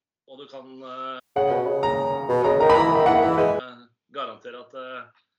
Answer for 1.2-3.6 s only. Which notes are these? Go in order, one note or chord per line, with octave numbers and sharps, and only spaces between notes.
C#3 F#5
B2
C#3
A#5
B2
C#3 A#5
D#3 A#5
B5
E3 A#5
D#3 E5
E3 F#5
D#3
E3 E5
G#3 B4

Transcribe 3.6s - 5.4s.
garantere at